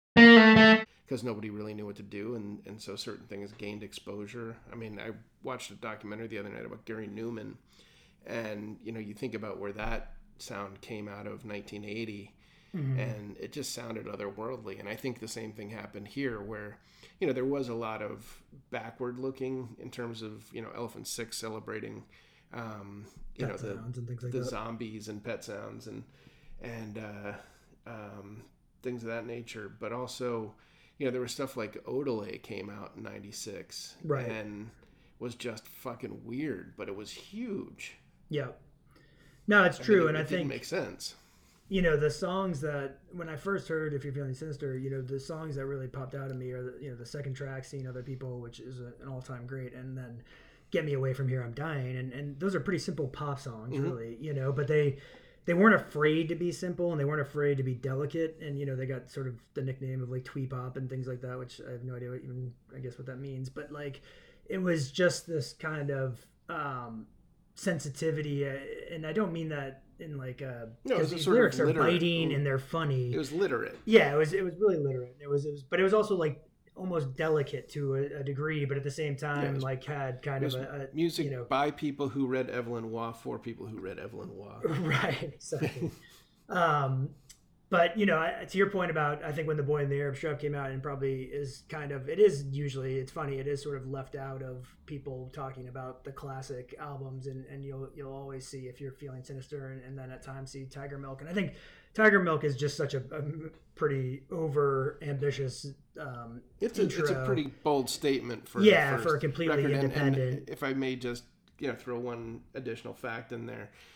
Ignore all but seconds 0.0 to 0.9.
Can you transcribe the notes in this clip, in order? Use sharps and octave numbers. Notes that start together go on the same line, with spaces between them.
A#3
A3
A3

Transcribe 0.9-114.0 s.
because nobody really knew what to do and and so certain things gained exposure i mean i watched a documentary the other night about Gary Numan and you know you think about where that sound came out of 1980 Mm-hmm. and it just sounded otherworldly. And I think the same thing happened here, where you know there was a lot of backward looking in terms of you know Elephant Six celebrating, um, you Pet know the and things like the zombies and pet sounds and and uh, um, things of that nature, but also you know there was stuff like Odelay came out in '96, Right. and was just fucking weird, but it was huge. Yeah. No, it's I mean, true, it- and it I think make sense. you know the songs that when I first heard "If You're Feeling Sinister," you know the songs that really popped out of me are the, you know the second track, "Seeing Other People," which is an all-time great, and then "Get Me Away from Here, I'm Dying," and and those are pretty simple pop songs, Mm-hmm. really, you know, but they they weren't afraid to be simple and they weren't afraid to be delicate, and you know they got sort of the nickname of like twee pop and things like that, which I have no idea what even I guess what that means, but like it was just this kind of um sensitivity. Uh, and i don't mean that in like uh No, because a these sort of lyrics are literate- biting and they're funny. It was literate. yeah it was it was really literate. It was, it was but it was also like almost delicate to a, a degree but at the same time was- like had kind of a, a music you know by people who read Evelyn Waugh for people who read Evelyn Waugh. right exactly um but you know to your point about i think when the boy in the arab strap came out and probably is kind of it is usually it's funny it is sort of left out of people talking about the classic albums and and you'll you'll always see if you're feeling sinister and, and then at times see tiger milk. And i think tiger milk is just such a, a pretty over ambitious um It's a, it's a pretty bold statement for Yeah, for a completely record. And- independent- And if I may just you know throw one additional fact in there,